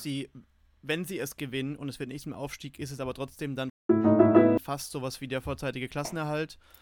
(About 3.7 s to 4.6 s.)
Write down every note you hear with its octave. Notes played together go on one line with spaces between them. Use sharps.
A2 E4
A2 D#4 D#5
A2 E4 E5
B3 E4 E5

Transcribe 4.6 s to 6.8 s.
fast sowas wie der vorzeitige Klassenerhalt,